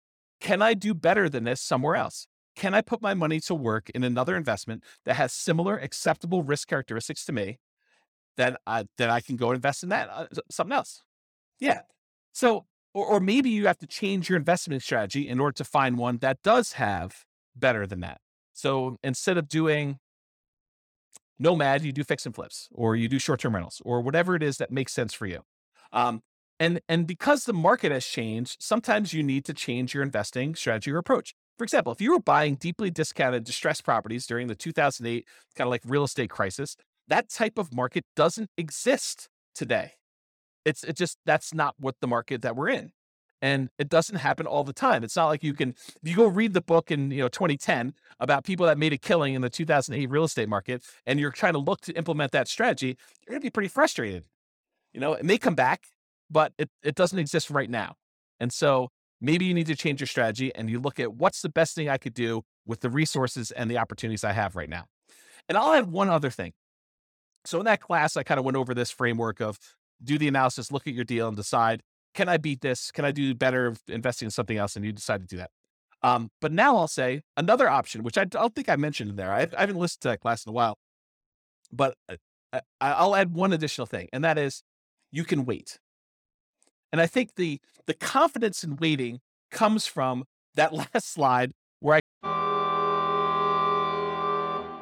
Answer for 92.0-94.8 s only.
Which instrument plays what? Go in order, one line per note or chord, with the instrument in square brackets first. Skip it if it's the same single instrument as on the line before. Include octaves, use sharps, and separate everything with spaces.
[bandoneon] E2 G#3 G4 D6